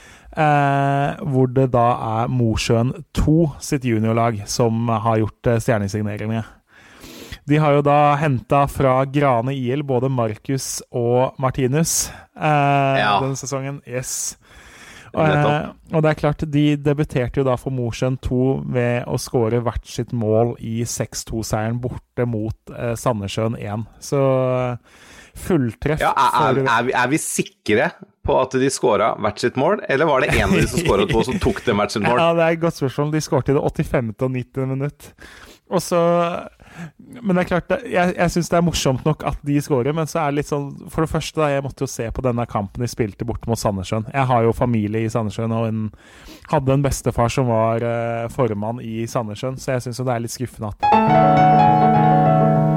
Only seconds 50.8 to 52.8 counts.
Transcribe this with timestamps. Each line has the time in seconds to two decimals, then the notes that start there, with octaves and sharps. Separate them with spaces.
50.83 G#5
50.92 A3 A5
51.07 D#3 F#5
51.15 E5
51.23 C#4
51.37 D#3 F#5
51.52 A3
51.59 G#5
51.67 D#3
51.81 A3 F#5
51.94 D#3 G#5
52.03 F#5
52.11 C#4
52.26 D#3 E5
52.41 A3
52.56 D#3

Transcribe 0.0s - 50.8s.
Eh, hvor det da er Mosjøen 2 sitt juniorlag som har gjort eh, stjernesigneringene. De har jo da henta fra Grane IL både Markus og Martinus eh, Ja. denne sesongen. Yes. Og, eh, og det er klart, de debuterte jo da for Mosjøen 2 ved å skåre hvert sitt mål i 6-2-seieren borte mot eh, Sandnessjøen 1. Så eh, fulltreff Ja, er, er, er, vi, er vi sikre på at de skåra hvert sitt mål, eller var det en av de som skåra to, som tok det hvert sitt mål? Ja, det er et godt spørsmål. De skåret i det 85. og 90. minutt. Og så Men det er klart, det- jeg, jeg syns det er morsomt nok at de skårer, men så er det litt sånn For det første, da, jeg måtte jo se på denne kampen de spilte bort mot Sandnessjøen. Jeg har jo familie i Sandnessjøen, og en, hadde en bestefar som var uh, formann i Sandnessjøen, så jeg syns jo det er litt skuffende at